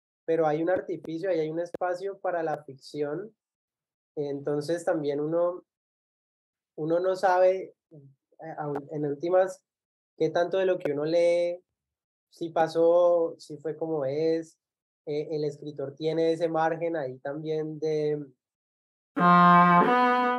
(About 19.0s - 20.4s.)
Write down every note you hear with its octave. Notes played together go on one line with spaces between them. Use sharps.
F3
B3